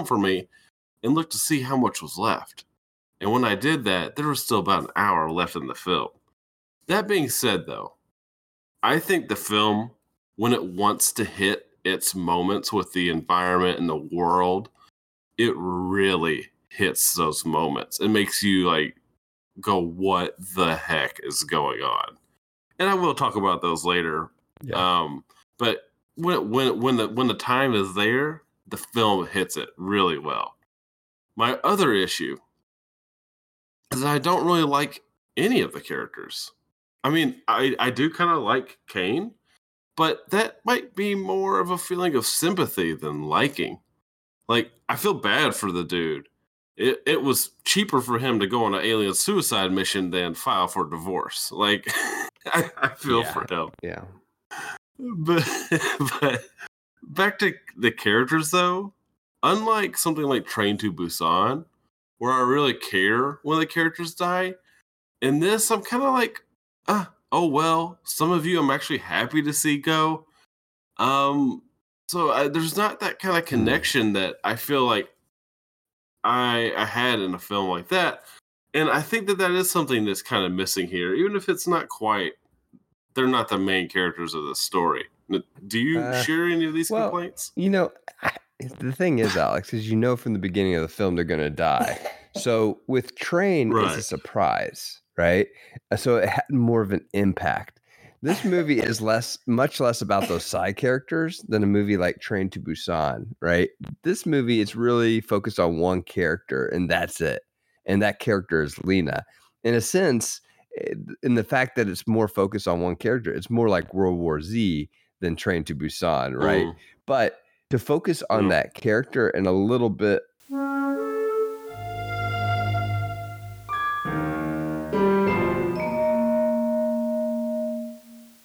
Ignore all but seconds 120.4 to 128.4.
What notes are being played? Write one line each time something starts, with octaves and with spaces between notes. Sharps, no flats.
C#4
A4
G#1 F5
D6 G#6
D#2 D#3
G3
D1 B2 F3 B5 C7 E7
A#3 D#5